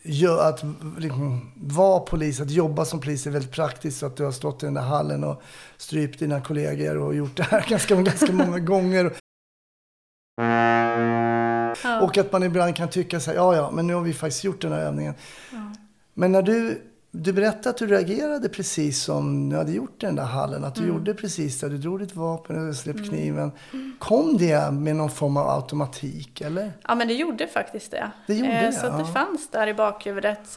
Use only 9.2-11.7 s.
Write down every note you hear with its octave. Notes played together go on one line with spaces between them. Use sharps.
A#2
A#2